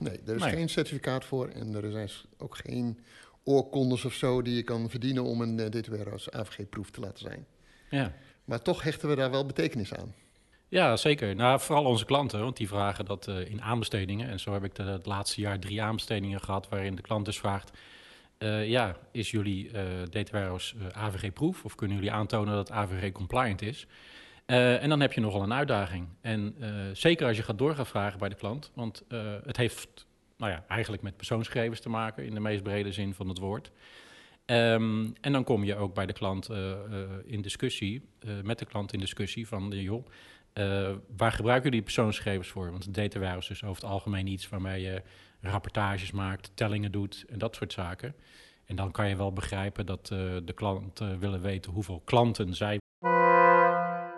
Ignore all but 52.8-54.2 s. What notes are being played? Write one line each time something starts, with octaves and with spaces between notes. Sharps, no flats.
F3 B4